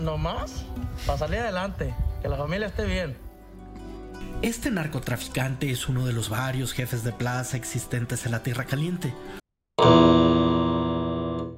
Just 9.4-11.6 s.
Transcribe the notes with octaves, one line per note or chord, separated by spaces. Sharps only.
A#1 E2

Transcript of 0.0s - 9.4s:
¿Nomás? Para salir adelante, que la familia esté bien. Este narcotraficante es uno de los varios jefes de plaza existentes en la Tierra Caliente,